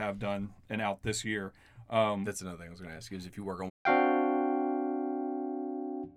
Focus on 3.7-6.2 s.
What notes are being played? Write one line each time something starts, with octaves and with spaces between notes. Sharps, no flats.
C4 D4 F#4 F5 G5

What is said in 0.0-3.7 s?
have done and out this year. Um, That's another thing I was going to ask you: is if you work on